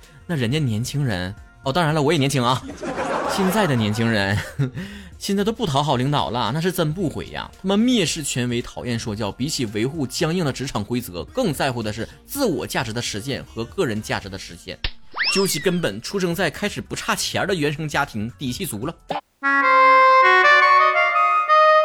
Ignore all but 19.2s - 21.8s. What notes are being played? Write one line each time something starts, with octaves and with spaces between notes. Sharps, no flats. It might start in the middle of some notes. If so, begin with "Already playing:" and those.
C#4
C5
F#4
D5
C#6
D#5
F5
D#6
D#5